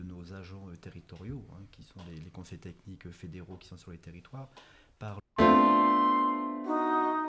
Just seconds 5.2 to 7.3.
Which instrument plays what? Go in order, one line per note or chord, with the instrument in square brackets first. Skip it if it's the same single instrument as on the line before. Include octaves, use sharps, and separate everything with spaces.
[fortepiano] A3 C4 [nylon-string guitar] B3 D4 F4 [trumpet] C6
[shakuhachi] D#4 [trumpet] F#4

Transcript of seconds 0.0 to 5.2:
nos agents euh, territoriaux, hein, qui sont les, les conseils techniques fédéraux qui sont sur les territoires, par